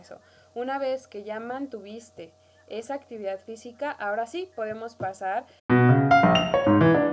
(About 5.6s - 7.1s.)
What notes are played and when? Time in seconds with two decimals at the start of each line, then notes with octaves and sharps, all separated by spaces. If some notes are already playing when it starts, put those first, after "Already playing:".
5.70 B2
5.89 C#3
6.11 F5
6.23 A#1
6.35 F7
6.54 C#5
6.66 G#2
6.81 E3
6.94 D4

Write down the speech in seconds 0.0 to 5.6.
eso. Una vez que ya mantuviste esa actividad física, ahora sí podemos pasar